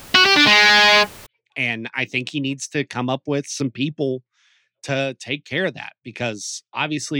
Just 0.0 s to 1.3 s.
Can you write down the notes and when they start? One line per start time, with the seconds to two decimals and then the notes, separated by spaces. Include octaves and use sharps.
0.15 F#4
0.26 G4
0.37 D4
0.47 G#3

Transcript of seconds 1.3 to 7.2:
and I think he needs to come up with some people to take care of that because obviously